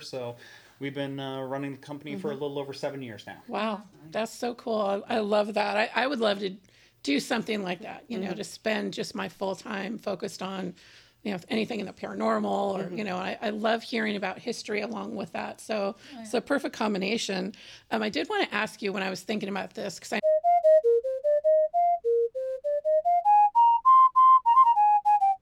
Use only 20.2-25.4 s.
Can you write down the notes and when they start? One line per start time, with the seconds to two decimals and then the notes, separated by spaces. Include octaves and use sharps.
20.23 D#5
20.43 F5
20.63 D#5
20.84 A#4
21.04 C5
21.23 D5
21.44 D#5
21.73 F5
22.04 A#4
22.35 C5
22.64 D5
22.84 D#5
23.05 F5
23.25 G#5
23.55 A#5
23.85 C6
24.15 C6
24.45 A#5
24.55 C6
24.65 A#5
24.75 G#5
25.05 G#5
25.21 G5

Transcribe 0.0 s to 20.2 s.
So we've been uh, running the company mm-hmm. for a mm-hmm. little over seven years now. Wow, that's so cool. I, I love that. I, I would love to do something like that. You mm-hmm. know, to spend just my full time focused on you know anything in the paranormal or mm-hmm. you know I, I, love hearing about history along with that so oh, yeah. it's a perfect combination um, i did want to ask you when i was thinking about this because i